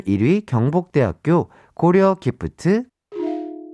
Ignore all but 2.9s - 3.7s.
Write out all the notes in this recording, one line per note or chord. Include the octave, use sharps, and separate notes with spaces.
D#4 F4 G#4 E5 F5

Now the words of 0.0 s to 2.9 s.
1위 경복대학교, 고려 기프트,